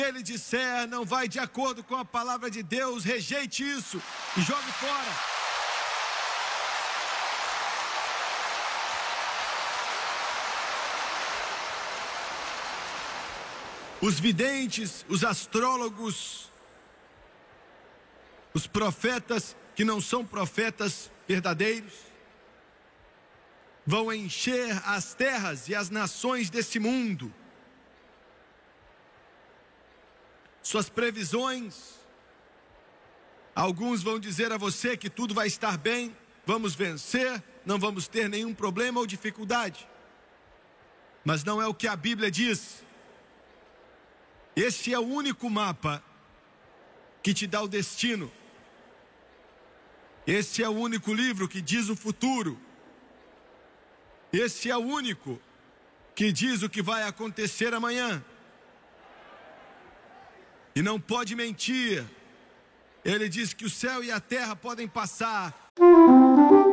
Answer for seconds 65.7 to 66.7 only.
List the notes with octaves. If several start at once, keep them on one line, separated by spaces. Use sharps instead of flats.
F4
E4
C4
D4
G4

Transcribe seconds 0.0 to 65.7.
ele disser não vai de acordo com a palavra de Deus, rejeite isso e jogue fora. Os videntes, os astrólogos, os profetas que não são profetas verdadeiros, vão encher as terras e as nações desse mundo suas previsões. Alguns vão dizer a você que tudo vai estar bem, vamos vencer, não vamos ter nenhum problema ou dificuldade. Mas não é o que a Bíblia diz. Esse é o único mapa que te dá o destino. Esse é o único livro que diz o futuro. Esse é o único que diz o que vai acontecer amanhã e não pode mentir. Ele diz que o céu e a terra podem passar,